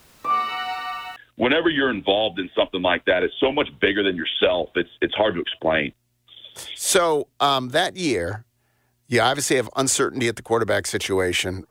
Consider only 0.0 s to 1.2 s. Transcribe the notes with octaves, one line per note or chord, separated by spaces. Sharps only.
F#5 A#5 D6 E6